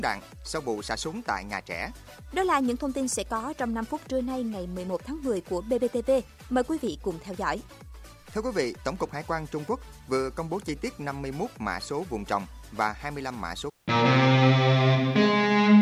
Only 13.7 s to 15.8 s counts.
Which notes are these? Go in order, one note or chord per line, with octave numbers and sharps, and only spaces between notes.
A#2
C3
G#3